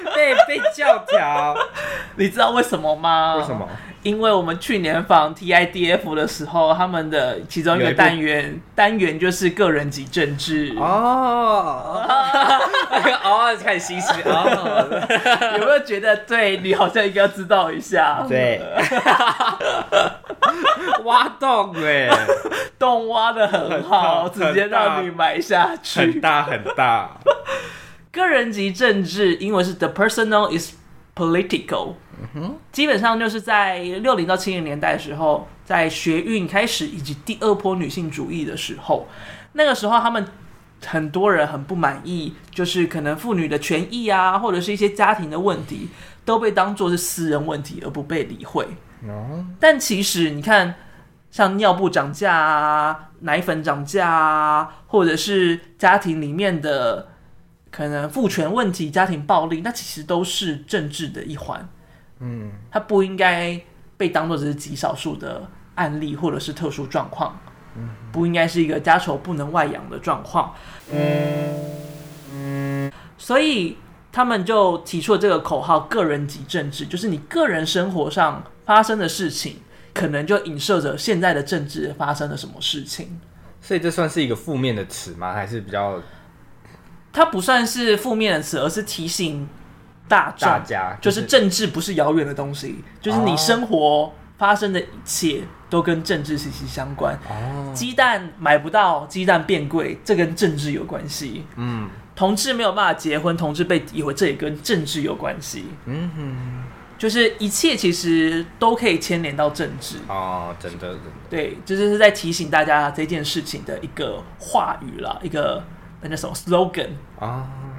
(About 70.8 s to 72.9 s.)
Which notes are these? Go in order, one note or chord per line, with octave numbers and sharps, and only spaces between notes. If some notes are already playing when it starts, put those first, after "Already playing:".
D3 E3
C#3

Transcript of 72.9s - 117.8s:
所以他们就提出了这个口号：个人及政治，就是你个人生活上发生的事情，可能就影射着现在的政治发生了什么事情。所以这算是一个负面的词吗？还是比较？它不算是负面的词，而是提醒大大家，就是政治不是遥远的东西，就是你生活。发生的一切都跟政治息息相关。哦，鸡蛋买不到，鸡蛋变贵，这跟政治有关系。嗯，同志没有办法结婚，同志被诋毁，这也跟政治有关系。嗯哼，就是一切其实都可以牵连到政治。哦，真的，真的。对，这就是在提醒大家这件事情的一个话语啦，一个 那叫什么 slogan 啊？